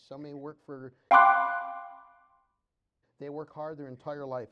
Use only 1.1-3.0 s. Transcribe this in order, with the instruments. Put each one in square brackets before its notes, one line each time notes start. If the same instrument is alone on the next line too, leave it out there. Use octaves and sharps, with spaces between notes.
[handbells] F5 G5 B5 C6 D6 F#6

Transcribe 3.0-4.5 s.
they work hard their entire life.